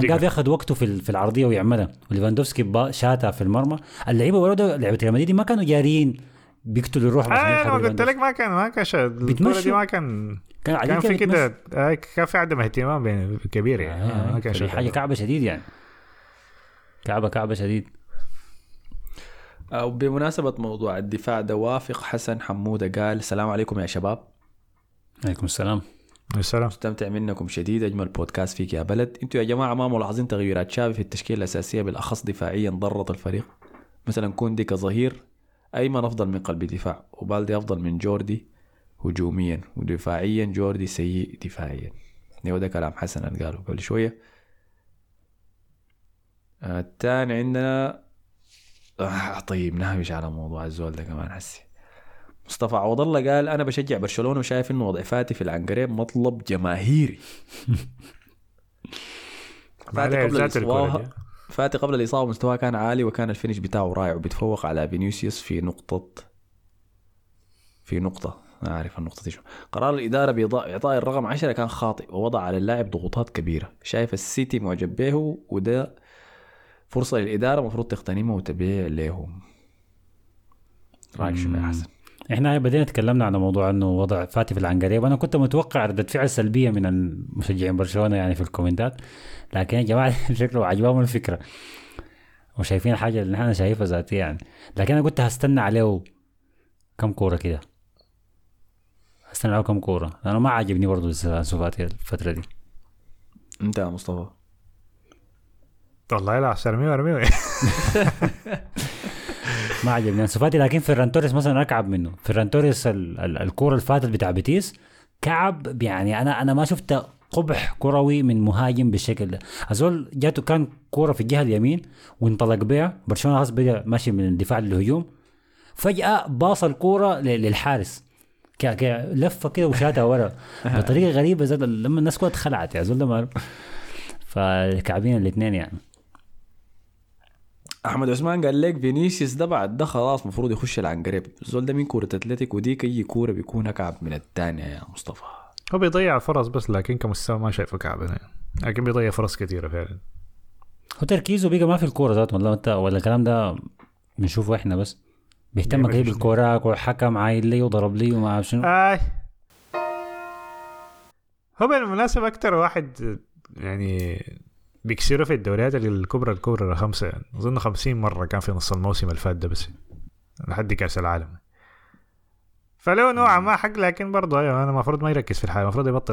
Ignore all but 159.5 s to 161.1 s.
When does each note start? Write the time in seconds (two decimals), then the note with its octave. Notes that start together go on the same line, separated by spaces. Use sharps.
159.73 F4 D#5 F5 A#5